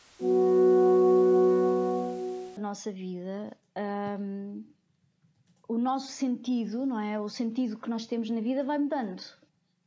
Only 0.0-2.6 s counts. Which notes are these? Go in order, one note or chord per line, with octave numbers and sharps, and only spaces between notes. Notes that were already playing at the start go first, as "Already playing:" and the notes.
F#3 B3 F#4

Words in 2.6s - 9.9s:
nossa vida um, o nosso sentido, não é? O sentido que nós temos na vida vai mudando.